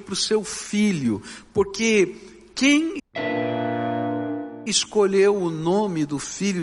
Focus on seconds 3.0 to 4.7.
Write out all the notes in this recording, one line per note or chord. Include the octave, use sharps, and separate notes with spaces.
A#2 D4 B4 E5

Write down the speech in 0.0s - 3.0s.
para o seu filho, porque quem